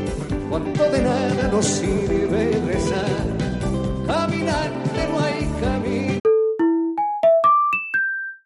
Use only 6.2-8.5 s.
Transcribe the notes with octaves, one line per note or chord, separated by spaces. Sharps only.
A4
E4
G#5
E5
D6
E7
G6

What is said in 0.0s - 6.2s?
cuando de nada nos sirve rezar, camino,